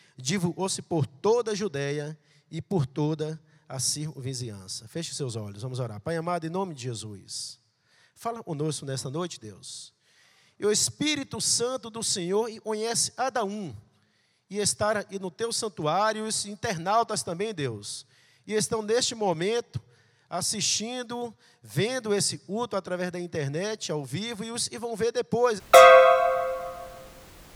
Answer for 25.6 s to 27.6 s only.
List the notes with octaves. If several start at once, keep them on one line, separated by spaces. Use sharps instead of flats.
C5 E5 F5 C#6 D#6 E6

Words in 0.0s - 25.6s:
divulgou-se por toda a Judéia e por toda a circunvizinhança. Feche seus olhos, vamos orar. Pai amado, em nome de Jesus, fala conosco nesta noite, Deus. E o Espírito Santo do Senhor conhece cada um e estar aqui no teu santuário, os internautas também, Deus, e estão neste momento assistindo, vendo esse culto através da internet, ao vivo, e, os, e vão ver depois